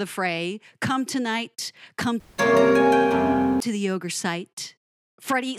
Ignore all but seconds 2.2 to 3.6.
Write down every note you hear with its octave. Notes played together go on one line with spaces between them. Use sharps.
C3 G3 A#3 F4 C#5
A#5
G#5
G5
F2 C3 G3 C#4